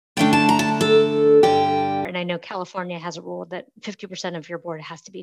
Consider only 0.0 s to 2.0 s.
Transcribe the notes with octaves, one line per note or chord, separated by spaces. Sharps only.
D3 A3 D4 G5
A5
A#5
A5
A4
G2 D3 G3 G4